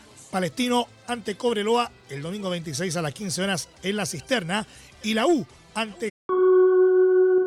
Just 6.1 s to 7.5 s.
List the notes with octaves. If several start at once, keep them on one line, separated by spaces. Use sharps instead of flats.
F#4